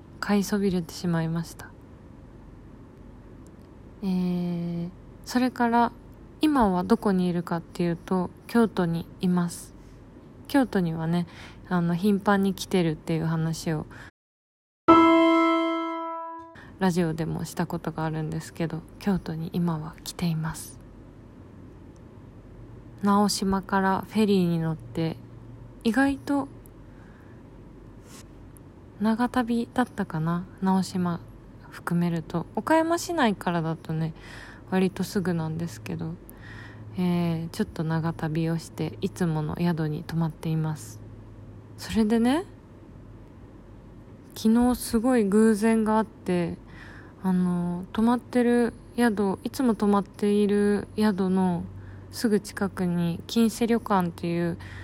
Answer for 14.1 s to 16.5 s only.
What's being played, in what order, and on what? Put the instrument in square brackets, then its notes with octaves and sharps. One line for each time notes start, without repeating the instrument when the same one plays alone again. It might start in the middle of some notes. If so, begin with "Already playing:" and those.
[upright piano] E4 B5 E6 [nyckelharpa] E5 C6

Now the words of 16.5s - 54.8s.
ラジオでもしたことがあるんですけど京都に今は来ています。直島からフェリーに乗って意外と長旅だったかな？直島含めると。岡山市内からだとね割とすぐなんですけど、えー、ちょっと長旅をしていつもの宿に泊まっています。それでね昨日すごい偶然があってあの泊まってる宿いつも泊まっている宿のすぐ近くに金瀬旅館っていう